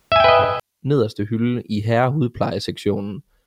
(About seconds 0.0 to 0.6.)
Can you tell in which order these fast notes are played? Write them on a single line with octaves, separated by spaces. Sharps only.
E5 G#5 G5 B4 D#5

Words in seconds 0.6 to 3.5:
nederste hylde i herrehudplejesektionen.